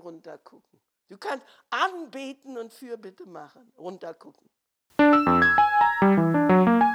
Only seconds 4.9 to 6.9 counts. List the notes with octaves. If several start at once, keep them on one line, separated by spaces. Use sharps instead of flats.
D4
E6
F2
G#6
G#5
A#5
G3
E3
D4
F#3
A#3
G#5